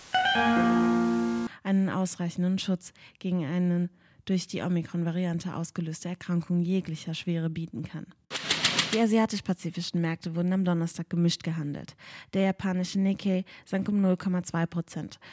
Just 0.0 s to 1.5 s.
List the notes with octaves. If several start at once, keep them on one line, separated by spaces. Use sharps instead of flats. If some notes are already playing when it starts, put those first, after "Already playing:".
F#5
G5
A#3 G#5
F3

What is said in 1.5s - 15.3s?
einen ausreichenden Schutz gegen eine durch die Omikron-Variante ausgelöste Erkrankung jeglicher Schwere bieten kann. Die asiatisch-pazifischen Märkte wurden am Donnerstag gemischt gehandelt. Der japanische Nikkei sank um 0,2 Prozent.